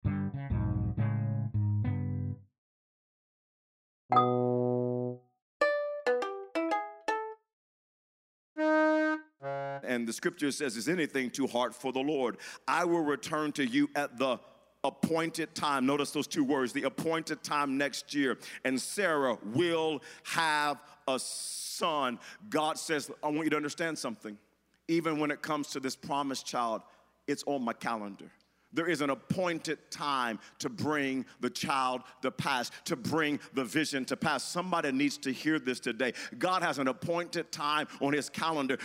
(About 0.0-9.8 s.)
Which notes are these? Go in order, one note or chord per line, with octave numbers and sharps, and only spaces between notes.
G2 D3 F#3 G3
C#3
B1 F2 G#2
A2 C#3 G#3
G#2
G2 C#3 B3
B2 F#5 D#6
D5
B3
G4
E4
G#4
A4
D#4
C#3